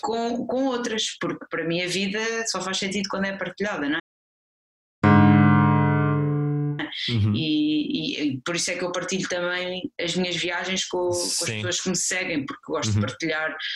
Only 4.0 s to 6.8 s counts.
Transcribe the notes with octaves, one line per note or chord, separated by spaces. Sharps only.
G#2 D3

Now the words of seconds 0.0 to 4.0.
com, com outras, porque para mim a vida só faz sentido quando é partilhada, não